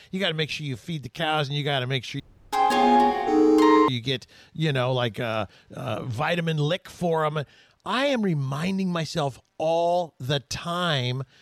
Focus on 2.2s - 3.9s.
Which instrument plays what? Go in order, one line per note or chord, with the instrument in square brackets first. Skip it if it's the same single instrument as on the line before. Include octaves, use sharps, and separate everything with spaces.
[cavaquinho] G#4 C5 G5
[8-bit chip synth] B3 G#4 [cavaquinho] F4 C#5 G#5
[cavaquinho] F#4 [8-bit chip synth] G5
[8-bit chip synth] D#4 G#4 A4
[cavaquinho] A#5 C6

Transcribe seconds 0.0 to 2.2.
You got to make sure you feed the cows and you got to make sure